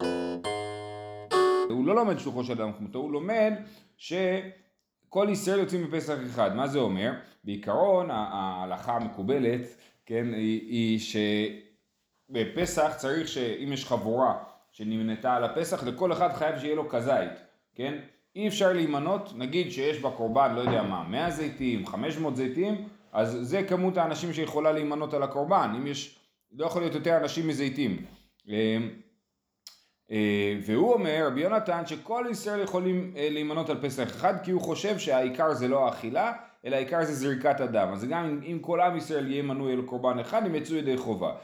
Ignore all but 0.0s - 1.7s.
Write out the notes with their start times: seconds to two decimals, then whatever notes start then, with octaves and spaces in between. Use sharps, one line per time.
0.01 F2 B4
0.44 G#2 C6
1.31 C#4 D4 F#4 G#4 A4